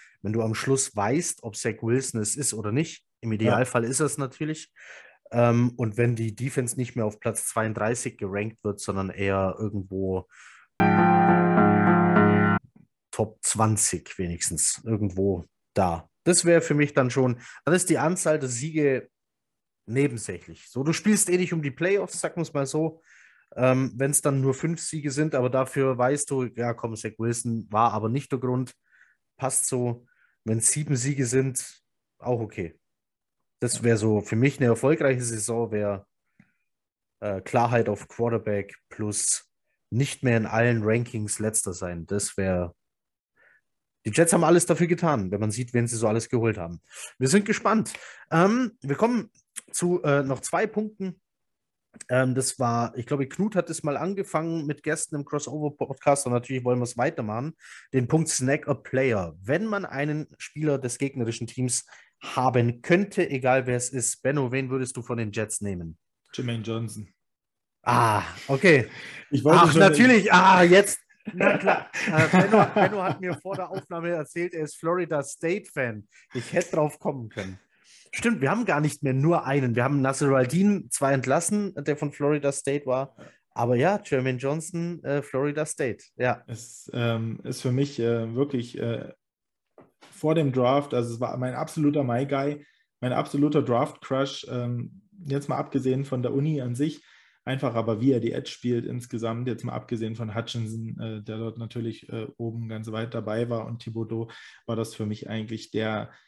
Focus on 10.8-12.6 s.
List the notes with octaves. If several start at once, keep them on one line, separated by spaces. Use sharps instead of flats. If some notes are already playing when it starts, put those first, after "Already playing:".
Already playing: G#2 F3 G5
F3
F3
G#2
F3
G#2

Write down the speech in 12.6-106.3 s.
Top 20 wenigstens, irgendwo da. Das wäre für mich dann schon, dann ist die Anzahl der Siege nebensächlich. So, du spielst eh nicht um die Playoffs, sagen wir es mal so. Ähm, wenn es dann nur fünf Siege sind, aber dafür weißt du, ja komm, Zach Wilson war aber nicht der Grund, passt so. Wenn es sieben Siege sind, auch okay. Das wäre so für mich eine erfolgreiche Saison, wäre äh, Klarheit auf Quarterback plus nicht mehr in allen Rankings letzter sein. Das wäre. Die Jets haben alles dafür getan, wenn man sieht, wen sie so alles geholt haben. Wir sind gespannt. Ähm, wir kommen zu äh, noch zwei Punkten. Ähm, das war, ich glaube, Knut hat es mal angefangen mit Gästen im Crossover-Podcast und natürlich wollen wir es weitermachen. Den Punkt Snack a Player. Wenn man einen Spieler des gegnerischen Teams haben könnte, egal wer es ist, Benno, wen würdest du von den Jets nehmen? Jermaine Johnson. Ah, okay. Ach, natürlich. Ah, jetzt. Na klar. Äh, Benno, Benno, hat mir vor der Aufnahme erzählt, er ist Florida State-Fan. Ich hätte drauf kommen können. Stimmt, wir haben gar nicht mehr nur einen. Wir haben Nasser Aldin zwar entlassen, der von Florida State war. Aber ja, Jermaine Johnson, äh, Florida State. Ja. Es ähm, ist für mich äh, wirklich äh, vor dem Draft, also es war mein absoluter My Guy, mein absoluter Draft-Crush. Ähm, jetzt mal abgesehen von der Uni an sich, einfach aber wie er die Edge spielt insgesamt, jetzt mal abgesehen von Hutchinson, äh, der dort natürlich äh, oben ganz weit dabei war und Thibodeau, war das für mich eigentlich der,